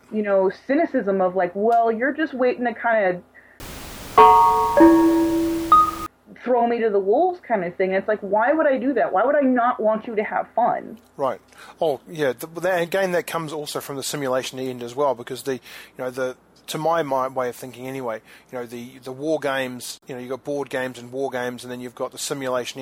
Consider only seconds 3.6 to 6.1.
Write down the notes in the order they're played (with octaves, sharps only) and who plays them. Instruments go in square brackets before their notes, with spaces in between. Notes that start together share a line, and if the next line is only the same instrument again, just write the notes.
[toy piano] A4 F#5 [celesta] A#5 C#6
[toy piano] E4 D5
[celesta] D#6